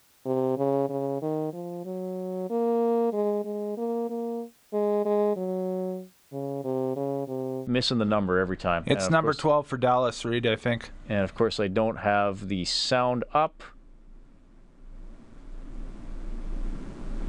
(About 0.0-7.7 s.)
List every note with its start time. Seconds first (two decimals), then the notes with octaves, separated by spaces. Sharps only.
0.26 C3
0.57 C#3
0.89 C#3
1.22 D#3
1.53 F3
1.85 F#3
2.50 A#3
3.13 G#3
3.45 G#3
3.77 A#3
4.09 A#3
4.73 G#3
5.05 G#3
5.36 F#3
6.32 C#3
6.64 C3
6.96 C#3
7.28 C3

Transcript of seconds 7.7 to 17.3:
missing the number every time. It's number course, 12 for Dallas, Reed, I think. And of course, I don't have the sound up.